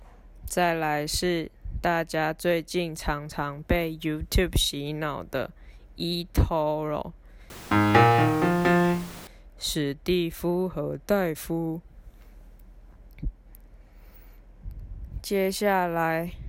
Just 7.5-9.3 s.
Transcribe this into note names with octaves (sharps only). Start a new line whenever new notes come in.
G#2
A#2
D#3
F3
F3